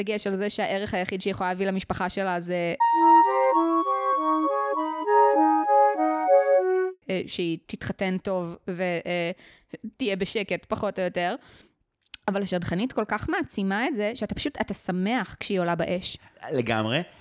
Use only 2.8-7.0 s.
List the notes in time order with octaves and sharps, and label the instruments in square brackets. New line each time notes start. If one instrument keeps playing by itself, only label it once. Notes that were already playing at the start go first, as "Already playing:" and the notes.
Already playing: [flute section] A#5
E4
G4 C5
E4 C#6
G4 C5
D#4
G#4 C#5
D#4 B5
G#4 C#5 A#5
D#4 G#5
G#4 C#5
D#4 F#5
G#4 C#5
F#4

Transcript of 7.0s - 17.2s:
אה, שהיא תתחתן טוב ותהיה בשקט, פחות או יותר. אבל השדכנית כל כך מעצימה את זה, שאתה פשוט, אתה שמח כשהיא עולה באש. לגמרי.